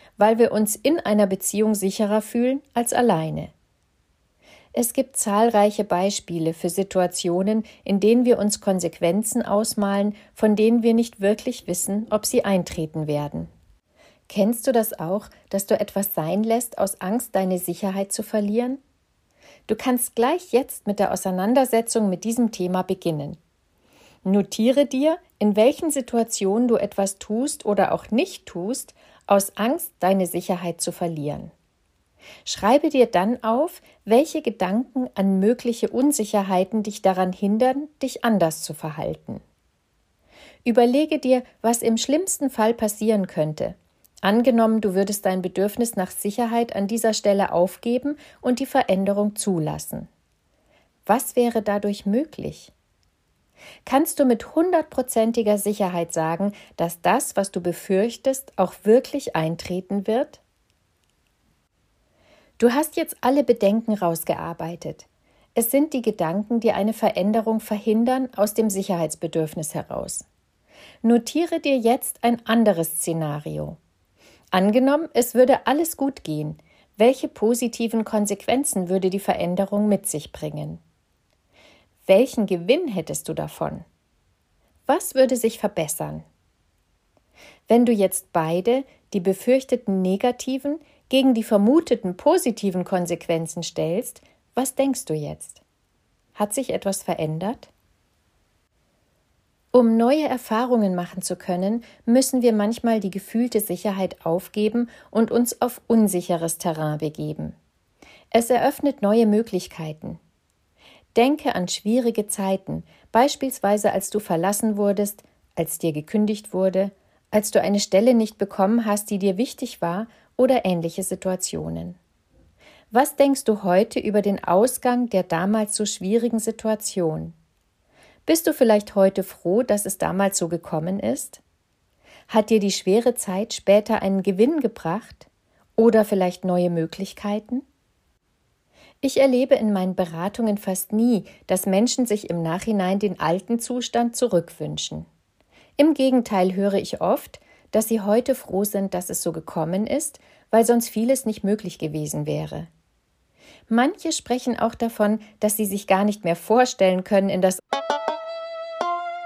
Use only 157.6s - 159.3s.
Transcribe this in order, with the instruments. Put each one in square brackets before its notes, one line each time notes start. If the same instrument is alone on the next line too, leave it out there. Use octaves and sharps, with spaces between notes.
[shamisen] C#4 [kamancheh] E5
[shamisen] D4
D#4
[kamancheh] E5
[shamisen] F4 [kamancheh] F5